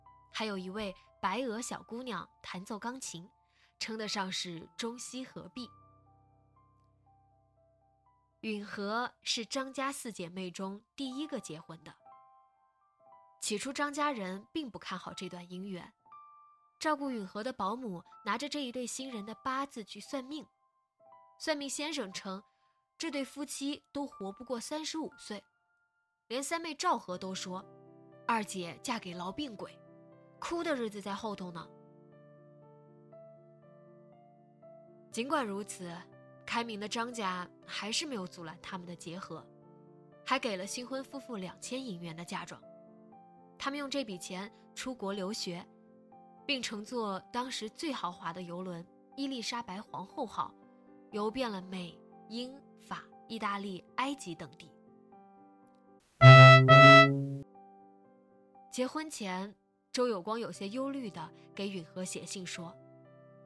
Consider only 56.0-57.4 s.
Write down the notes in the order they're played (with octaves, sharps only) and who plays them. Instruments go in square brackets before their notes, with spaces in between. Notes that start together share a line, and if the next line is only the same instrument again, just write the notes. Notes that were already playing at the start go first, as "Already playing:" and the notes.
[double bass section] C3 [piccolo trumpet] E5
[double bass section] C#3 [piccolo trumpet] E5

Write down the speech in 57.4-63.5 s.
结婚前，周有光有些忧虑地给允和写信说